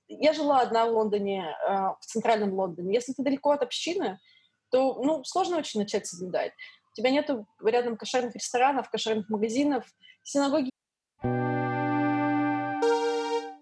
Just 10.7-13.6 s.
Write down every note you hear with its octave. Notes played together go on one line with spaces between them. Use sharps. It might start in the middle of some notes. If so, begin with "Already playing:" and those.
B2 D4 G5
A#4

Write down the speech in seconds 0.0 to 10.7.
я жила одна в Лондоне, а, в центральном Лондоне, если ты далеко от общины, то ну, сложно очень начать соблюдать. У тебя нету рядом кошерных ресторанов, кошерных магазинов. Синагоги